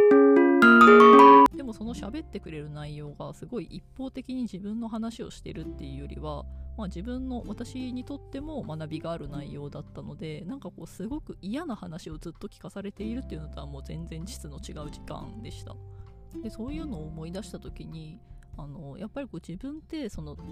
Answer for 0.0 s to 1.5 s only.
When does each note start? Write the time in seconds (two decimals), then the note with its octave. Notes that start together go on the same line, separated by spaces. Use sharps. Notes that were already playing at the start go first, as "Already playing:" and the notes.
Already playing: G#4
0.11 C#4
0.36 F4
0.62 A#3 F6
0.81 D#6
0.87 G#4
1.00 C#6
1.13 C#4
1.19 B5